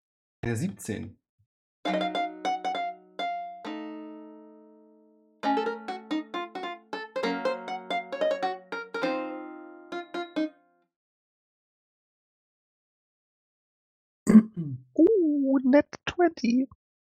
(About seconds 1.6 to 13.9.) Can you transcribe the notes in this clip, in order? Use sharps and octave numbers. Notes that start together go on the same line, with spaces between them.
F#3 C4 D#4 F5
D#5
F5
F5
F#5
F#5
F5
F5
A3 D#4
A3 C#4 D#5
A4
A#4
F#4
D#4
F4
F#4
F4
A4
C5
F#3 A#3 C#4 A#4
C5
F#5
F5
C#5
D#5
C#5
F#4
A#4
A#4
F3 C4 D#4 C5
F4
F4
D#4